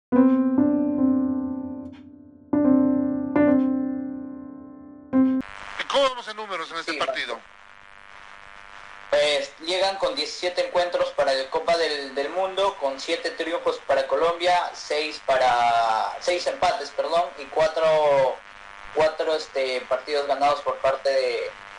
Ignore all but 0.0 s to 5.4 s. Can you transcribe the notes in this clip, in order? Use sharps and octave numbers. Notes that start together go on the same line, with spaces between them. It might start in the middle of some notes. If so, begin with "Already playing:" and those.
B3
C4
D4
C4
D4
C4
D4
C4
C4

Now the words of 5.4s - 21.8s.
y cómo vamos en números en este Sí. partido? Pues llegan con 17 encuentros para el Copa del, del Mundo, con 7 triunfos para Colombia, 6 para 6 empates, perdón, y 4 cuatro este, partidos ganados por parte de,